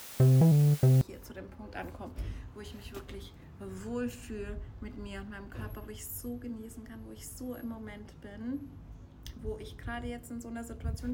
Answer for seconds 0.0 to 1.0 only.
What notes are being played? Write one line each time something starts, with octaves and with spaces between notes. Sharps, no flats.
C3
E3
D3
C3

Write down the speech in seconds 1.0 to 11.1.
hier zu dem Punkt ankomme, wo ich mich wirklich wohlfühle mit mir und meinem Körper, wo ich so genießen kann, wo ich so im Moment bin wo ich gerade jetzt in so einer Situation,